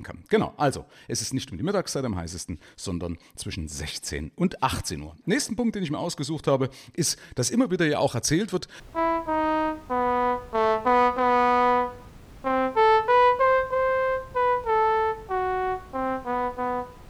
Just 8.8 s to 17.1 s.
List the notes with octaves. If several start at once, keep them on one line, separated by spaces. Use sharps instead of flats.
E4
D#4
B3
A3
B3
B3
C4
A4
B4
C5
C5
B4
A4
F#4
C4
B3
B3